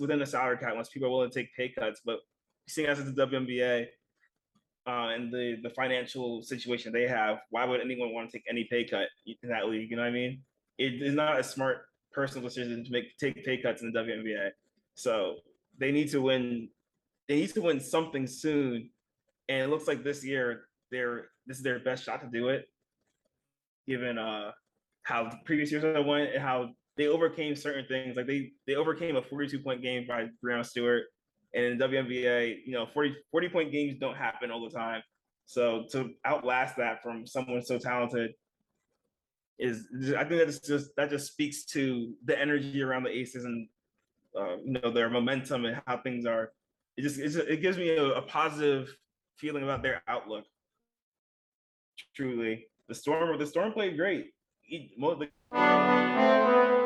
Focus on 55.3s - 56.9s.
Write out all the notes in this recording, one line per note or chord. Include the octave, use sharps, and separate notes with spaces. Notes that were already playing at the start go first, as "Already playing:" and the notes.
E2 D3 F#3 B3 D4
B3 D4
A3 C4
B3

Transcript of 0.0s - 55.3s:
within the salary cap once people are willing to take pay cuts. But seeing as it's the WNBA uh, and the the financial situation they have, why would anyone want to take any pay cut in that league? You know what I mean? It is not a smart personal decision to make take pay cuts in the WNBA. So they need to win they need to win something soon. And it looks like this year they're this is their best shot to do it, given uh how the previous years have went and how they overcame certain things. Like they they overcame a 42 point game by Breanna Stewart. And in WNBA, you know, 40, 40 point games don't happen all the time. So to outlast that from someone so talented is I think that's just that just speaks to the energy around the Aces and uh, you know their momentum and how things are it just it gives me a, a positive feeling about their outlook. Truly, the storm the storm played great. the